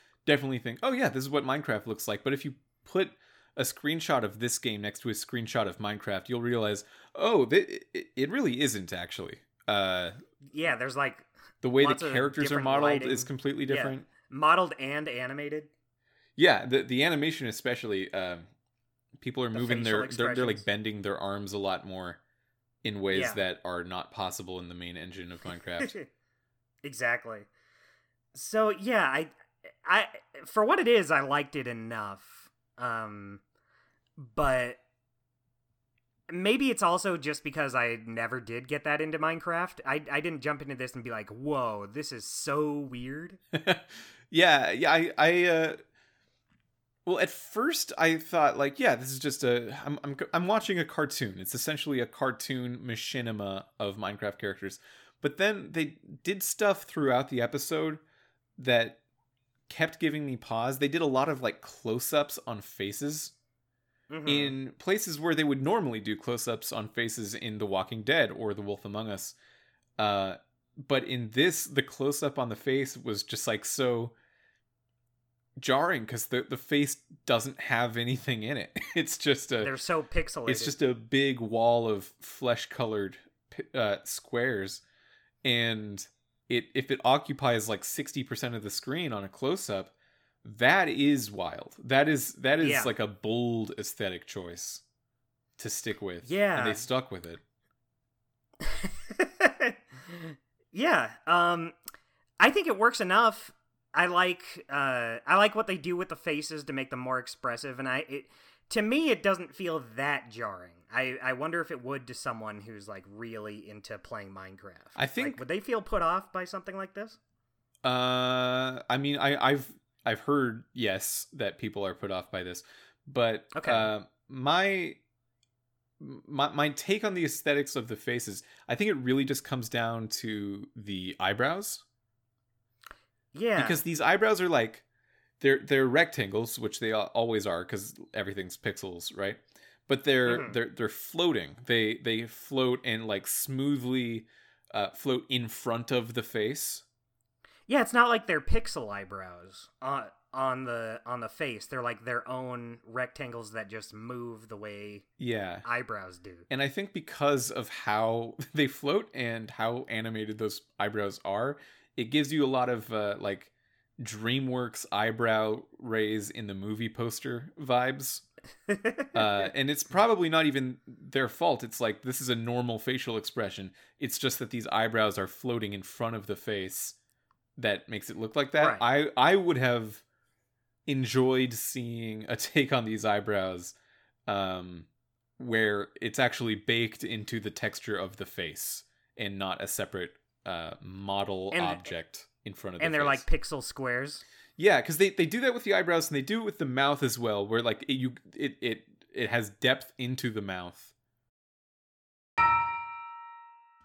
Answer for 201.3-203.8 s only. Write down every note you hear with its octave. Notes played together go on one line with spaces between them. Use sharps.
A#5 E6 A#6 D7